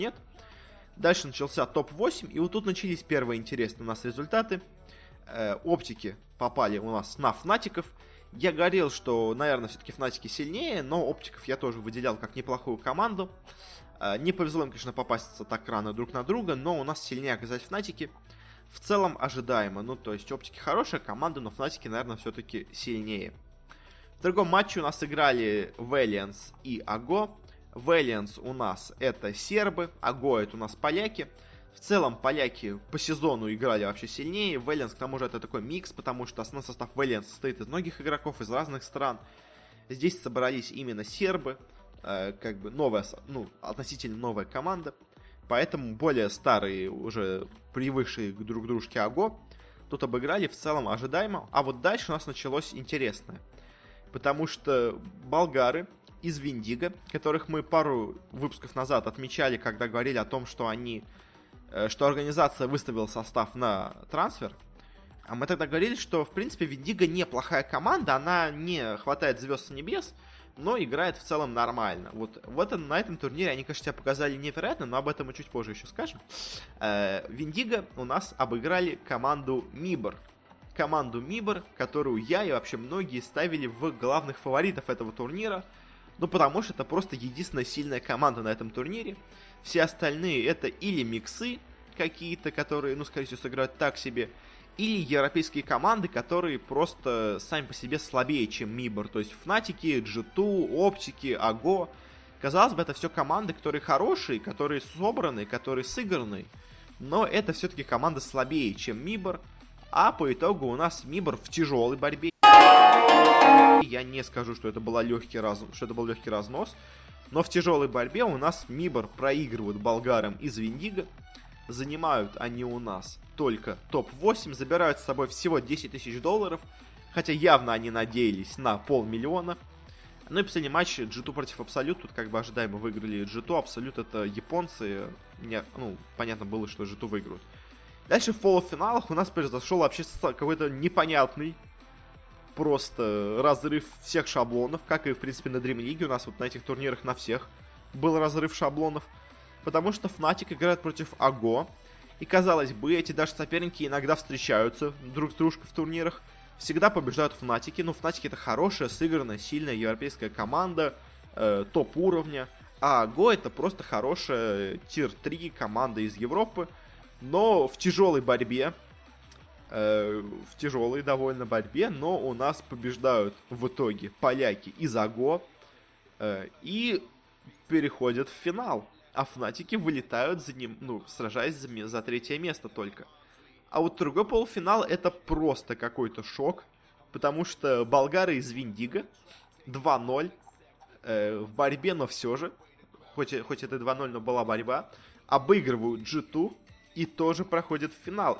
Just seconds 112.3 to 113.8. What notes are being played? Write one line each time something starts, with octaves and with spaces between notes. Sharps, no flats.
F3 G#4
F4
A#3 F#4
F3
A#3
D#3 F4
A#3 F4
D#3 C#4
A#3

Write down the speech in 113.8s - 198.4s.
Я не скажу, что это, была легкий раз... что это был легкий разнос. Но в тяжелой борьбе у нас Мибор проигрывают болгарам из Виндиго. Занимают они у нас только топ-8, забирают с собой всего 10 тысяч долларов. Хотя явно они надеялись на полмиллиона. Ну и последний матч G2 против Абсолют. Тут как бы ожидаемо выиграли G2. Абсолют это японцы. Не, ну, понятно было, что G2 выиграют. Дальше в полуфиналах у нас произошел вообще какой-то непонятный просто разрыв всех шаблонов, как и, в принципе, на Dream League. У нас вот на этих турнирах на всех был разрыв шаблонов. Потому что Fnatic играет против АГО. И, казалось бы, эти даже соперники иногда встречаются друг с дружкой в турнирах. Всегда побеждают Fnatic и. Ну, Fnatic и это хорошая, сыгранная, сильная европейская команда э, топ-уровня. А AGO это просто хорошая tier-3 команда из Европы. Но в тяжелой борьбе Э, в тяжелой довольно борьбе, но у нас побеждают в итоге поляки из AGO э, и переходят в финал. А Fnatic и вылетают за ним, ну, сражаясь за, за третье место только. А вот другой полуфинал это просто какой-то шок, потому что болгары из Виндиго 2-0 э, в борьбе, но все же, хоть, хоть это 2-0, но была борьба, обыгрывают G2 и тоже проходит в финал.